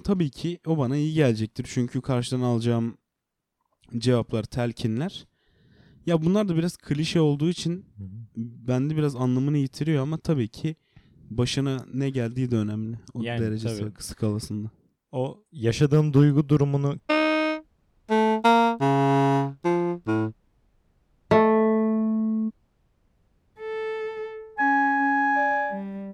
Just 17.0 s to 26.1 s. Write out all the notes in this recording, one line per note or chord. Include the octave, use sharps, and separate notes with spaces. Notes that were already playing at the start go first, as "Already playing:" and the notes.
D#4
A3
A#3
C#3
F3
A2
A3
A4
C#4 G#5
C#4
D5
G3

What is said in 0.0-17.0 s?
tabii ki o bana iyi gelecektir. Çünkü karşıdan alacağım cevaplar, telkinler. Ya bunlar da biraz klişe olduğu için bende biraz anlamını yitiriyor ama tabii ki başına ne geldiği de önemli. O Yani derecesi tabii. skalasında. o yaşadığın duygu durumunu